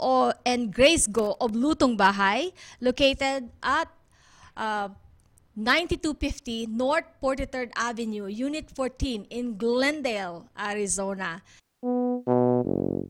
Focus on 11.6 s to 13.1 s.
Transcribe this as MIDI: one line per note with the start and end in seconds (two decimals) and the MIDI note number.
11.84 12.15 59
12.27 12.64 47
12.64 13.02 30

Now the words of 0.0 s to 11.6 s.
o, and Grace Go of Lutong Bahay located at uh, 9250 North 43rd Avenue, Unit 14 in Glendale, Arizona.